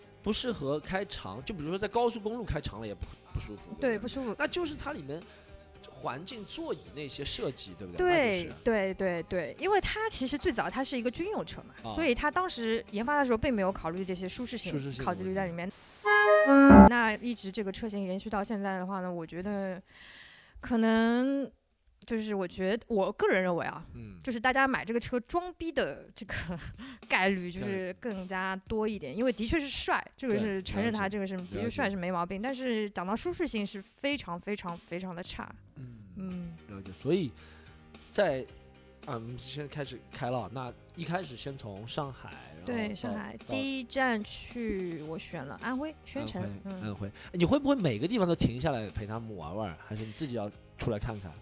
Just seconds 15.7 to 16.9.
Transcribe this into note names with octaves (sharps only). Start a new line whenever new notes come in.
G#4 C6
D#5
C#4
C2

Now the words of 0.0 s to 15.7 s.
不适合开长，就比如说在高速公路开长了也不不舒服。对，不不舒服。那就是它里面环境座椅那些设计，对不对？对对对对，因为它其实最早它是一个军用车嘛，啊。所以它当时研发的时候并没有考虑这些舒适性考虑在里面。